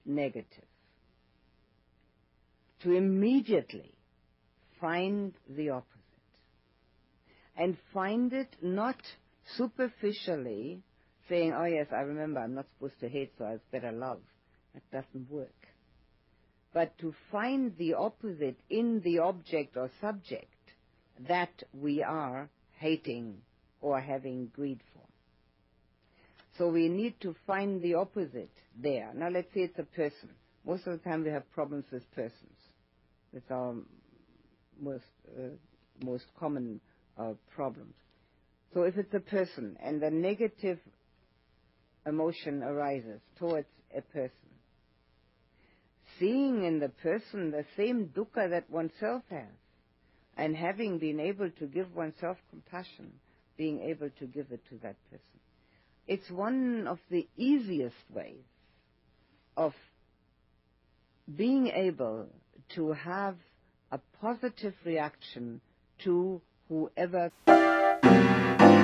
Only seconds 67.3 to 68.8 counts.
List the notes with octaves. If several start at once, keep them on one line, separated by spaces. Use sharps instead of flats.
E4 G4 D5 F5
F2 B2 F#3 G3 A#3
G#2 E3 B3 C4 D4 F4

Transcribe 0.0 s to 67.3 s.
negative, to immediately find the opposite. And find it not superficially saying, oh yes, I remember I'm not supposed to hate, so I better love. That doesn't work. But to find the opposite in the object or subject that we are hating or having greed for. So we need to find the opposite there. Now let's say it's a person. Most of the time we have problems with persons. It's our most, uh, most common uh, problems. So if it's a person and the negative emotion arises towards a person, seeing in the person the same dukkha that oneself has, and having been able to give oneself compassion, being able to give it to that person. It's one of the easiest ways of being able to have a positive reaction to whoever